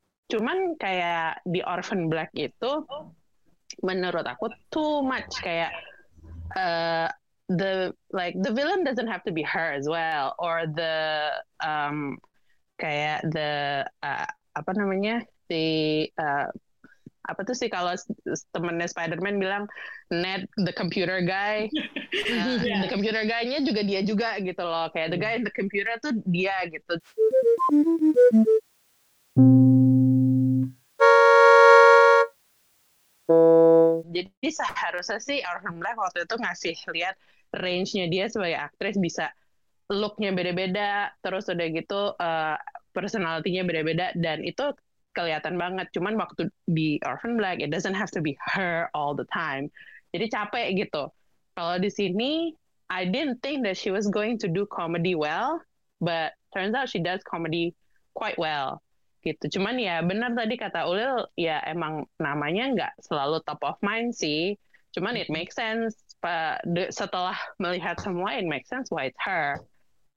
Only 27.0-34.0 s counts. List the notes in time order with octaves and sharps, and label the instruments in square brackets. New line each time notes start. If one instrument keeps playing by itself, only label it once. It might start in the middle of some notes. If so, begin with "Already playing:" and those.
[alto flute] A4
C5
A#4
C6
D4
E4
D#4
B4
A3
A4
[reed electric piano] B2 C4
[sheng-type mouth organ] A#4 C#5
[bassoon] E3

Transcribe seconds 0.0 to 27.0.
Cuman kayak di Orphan Black itu, menurut aku too much kayak uh, the like the villain doesn't have to be her as well, or the um, kayak the uh, apa namanya di uh, apa tuh sih kalau temennya Spider-Man bilang Ned the computer guy. Uh, the computer guy-nya juga dia juga gitu loh. Kayak the guy in the computer tuh dia gitu.